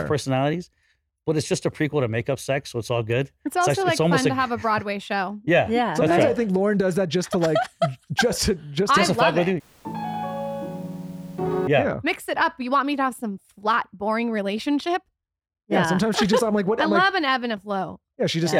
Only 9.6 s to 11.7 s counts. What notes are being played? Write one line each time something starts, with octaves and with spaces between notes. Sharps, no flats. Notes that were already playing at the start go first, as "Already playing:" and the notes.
A2 E3 A5
G#5
F#5
G#5
C#5
F#2 E3
E2 C#3 F#3 F#4
G#4
F#4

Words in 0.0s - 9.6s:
tough personalities, but it's just a prequel to Makeup Sex, so it's all good. It's also actually- like it's almost fun to have a Broadway show. Yeah, Yeah. Sometimes right. I think Lauryn does that just to like, just to just to I Just a love fight it.